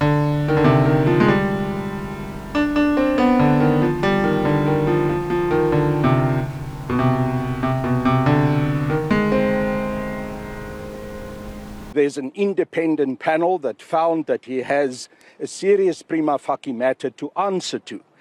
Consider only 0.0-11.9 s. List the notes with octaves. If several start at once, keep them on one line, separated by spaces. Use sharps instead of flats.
D3
D#3
D3
C3
D#3
F3
G#3
G3
D4
D4
C4
B3
D3
D#3
F3
G3
D#3
D3
D#3
F3
F3
F3
D#3
D3
C3
B2
C3
C3
B2
C3
D3
D#3
G#3
C4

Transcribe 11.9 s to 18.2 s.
There's an independent panel that found that he has a serious prima facie matter to answer to.